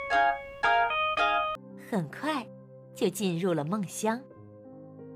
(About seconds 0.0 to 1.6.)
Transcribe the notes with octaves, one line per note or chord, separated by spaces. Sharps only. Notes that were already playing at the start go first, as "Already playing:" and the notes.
Already playing: C#5
D#4 G#4 F5 G#5
D#4 G#4 A#4 F5 G#5
D#5
D#4 G#4 D#5 F5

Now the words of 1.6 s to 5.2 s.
很快。就进入了梦乡。